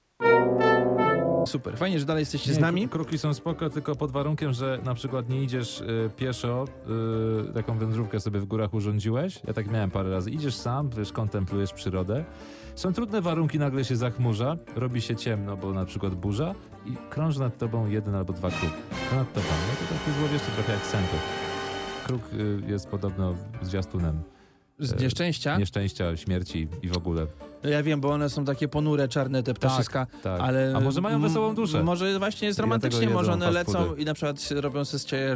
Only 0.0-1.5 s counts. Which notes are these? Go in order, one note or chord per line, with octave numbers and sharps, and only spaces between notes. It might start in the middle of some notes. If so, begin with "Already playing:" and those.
C2 B2 A#4
A4
F2 C#3 E3 A4